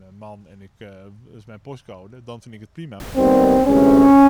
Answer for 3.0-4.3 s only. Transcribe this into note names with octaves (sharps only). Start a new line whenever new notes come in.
D#2 D#3 G3 B3 C4
D2 C3 E3 G#3 C#4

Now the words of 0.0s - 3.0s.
een man en ik, dat is mijn postcode, dan vind ik het prima.